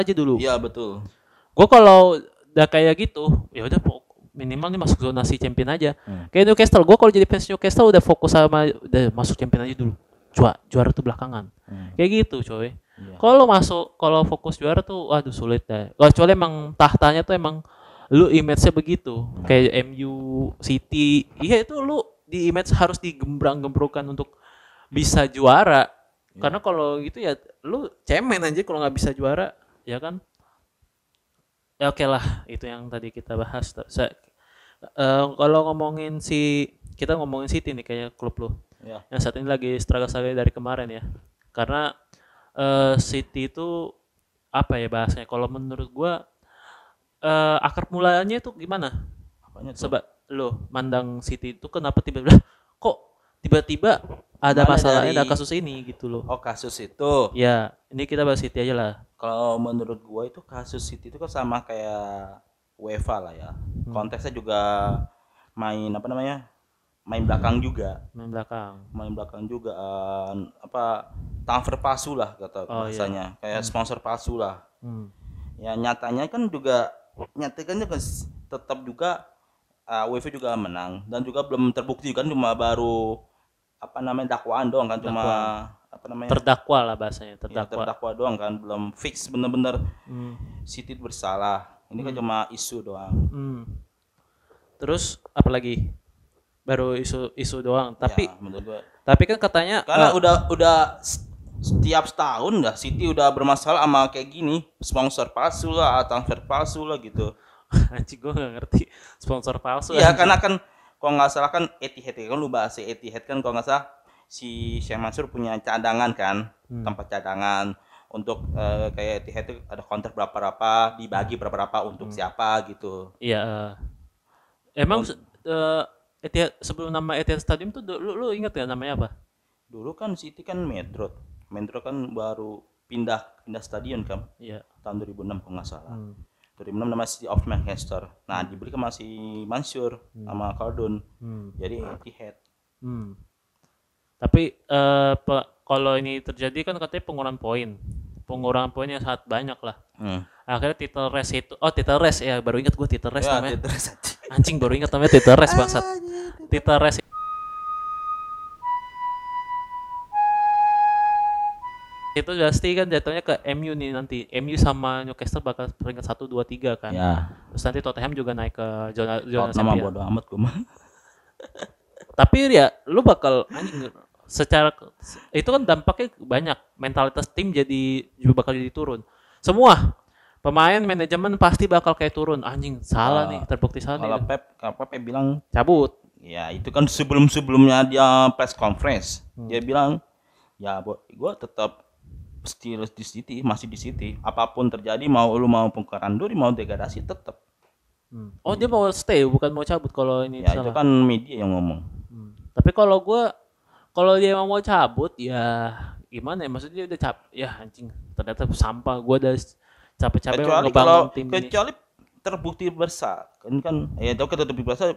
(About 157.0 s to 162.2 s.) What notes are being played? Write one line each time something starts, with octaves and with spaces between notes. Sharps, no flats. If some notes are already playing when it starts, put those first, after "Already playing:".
D#6
B5
G#5
B5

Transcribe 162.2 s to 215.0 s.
itu pasti kan jatuhnya ke MU nih nanti. MU sama Newcastle bakal peringkat 1 2 3 kan. Ya, Terus nanti Tottenham juga naik ke zona zona champion. bodo amat gue mah. Tapi ya lu bakal anjing secara itu kan dampaknya banyak. Mentalitas tim jadi juga bakal jadi turun. Semua pemain manajemen pasti bakal kayak turun. Anjing salah Ah, nih, terbukti salah Kalau nih. Pep, kalau Pep bilang Cabut. ya itu kan sebelum sebelumnya dia press conference dia bilang ya gue tetap still di City masih di City apa pun terjadi mau lu mau pengkaran duri mau degradasi tetap Hmm. Oh dia mau stay bukan mau cabut kalau ini ya itu kan media yang ngomong Hmm. Tapi kalau gua kalau dia emang mau cabut ya gimana ya maksudnya dia udah cap ya anjing ternyata sampah gua udah capek-capek kecuali ngebangun kalau tim ini. kecuali terbukti bersalah kan kan ya itu terbukti bersalah